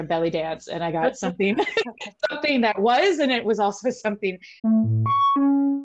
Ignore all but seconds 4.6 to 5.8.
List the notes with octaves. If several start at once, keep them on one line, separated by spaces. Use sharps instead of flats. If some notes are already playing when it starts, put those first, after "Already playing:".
A3
A2
C#6
C#4